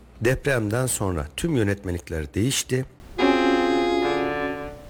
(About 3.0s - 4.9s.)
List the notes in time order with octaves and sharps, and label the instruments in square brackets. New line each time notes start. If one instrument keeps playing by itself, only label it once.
[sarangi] C4 [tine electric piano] C#4 F#4 [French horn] F4 [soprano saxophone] G#4
[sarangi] D3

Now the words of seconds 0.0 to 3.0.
depremden sonra tüm yönetmelikler değişti.